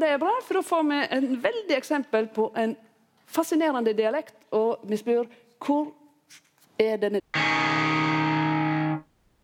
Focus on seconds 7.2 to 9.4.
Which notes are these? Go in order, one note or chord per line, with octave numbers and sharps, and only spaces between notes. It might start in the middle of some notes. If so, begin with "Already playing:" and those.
D#3 C#4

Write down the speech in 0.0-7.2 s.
det er bra, for da får vi en veldig eksempel på en fascinerende dialekt. Og vi spør hvor er denne